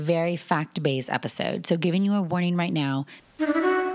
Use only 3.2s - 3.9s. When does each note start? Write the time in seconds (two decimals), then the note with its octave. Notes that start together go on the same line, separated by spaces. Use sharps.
3.39 D#4
3.47 D4
3.54 E4
3.62 F#4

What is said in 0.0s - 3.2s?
very fact based episode. So, giving you a warning right now